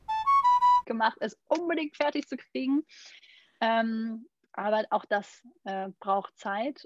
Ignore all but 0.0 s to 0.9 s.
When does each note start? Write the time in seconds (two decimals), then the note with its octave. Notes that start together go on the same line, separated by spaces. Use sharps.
0.09 A5
0.26 C#6
0.43 B5
0.61 B5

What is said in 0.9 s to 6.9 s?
gemacht, es unbedingt fertig zu kriegen. Ähm, aber auch das äh, braucht Zeit